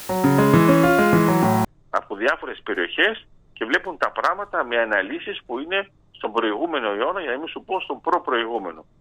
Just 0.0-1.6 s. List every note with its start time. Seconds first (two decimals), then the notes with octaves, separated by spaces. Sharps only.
0.09 F#3
0.24 C#3
0.38 G#3
0.53 E3
0.68 C#4
0.83 F4
0.99 G#3
1.13 E3
1.28 F#3
1.42 A2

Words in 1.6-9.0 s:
από διάφορες περιοχές και βλέπουν τα πράγματα με αναλύσεις που είναι στον προηγούμενο αιώνα για να μην σου πω στον προ-προηγούμενο.